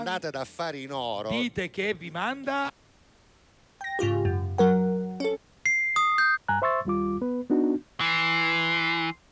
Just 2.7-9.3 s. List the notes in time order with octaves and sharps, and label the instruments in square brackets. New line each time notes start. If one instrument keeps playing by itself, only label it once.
[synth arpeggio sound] G5 A#6
G#2 C#3 F4 G4
F#2
F#3 A#4 F#5
C#4 A4
[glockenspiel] C7
D#6
G6
[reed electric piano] G2 G#5 A#5 F#6
C5 E5 C6 C#6 E6 A6
D#2 G3 F4 D6
B3 B4
B3 D4 D#4 F#4
[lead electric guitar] E3 [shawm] C6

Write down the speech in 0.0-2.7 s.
andate ad affari in oro... Dite che vi manda...